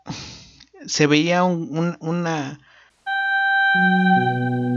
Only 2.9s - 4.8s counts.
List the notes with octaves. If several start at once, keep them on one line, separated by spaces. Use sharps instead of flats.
G5
F#3
B2